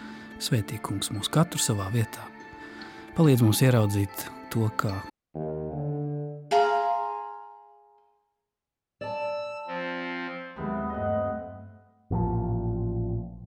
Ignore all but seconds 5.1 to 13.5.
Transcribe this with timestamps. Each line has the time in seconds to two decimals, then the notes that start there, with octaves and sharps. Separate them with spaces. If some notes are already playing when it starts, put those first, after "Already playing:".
5.34 D#2
5.72 D3
6.51 G#4 F5 A#5 C6
9.01 D5 A5 E6
9.67 F3 C4
10.56 D#2 C3 E3 F#3 G#3 B3
10.90 G2 A3 C4 D#5 F#5
12.11 A1 A#2 C#3 F3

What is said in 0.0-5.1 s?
Svētī kungs mūs katru savā vietā. Palīdz mums ieraudzīt to, kā